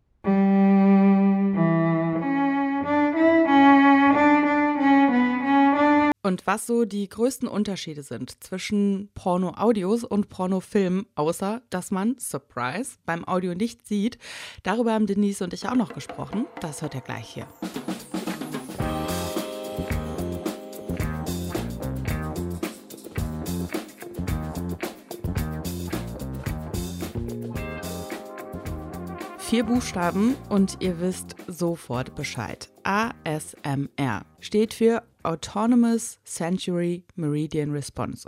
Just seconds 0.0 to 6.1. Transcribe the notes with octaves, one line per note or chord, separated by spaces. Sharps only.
G3
E3
C#4
D4
E4
C#4
D4
D4
C#4
B3
C#4
D4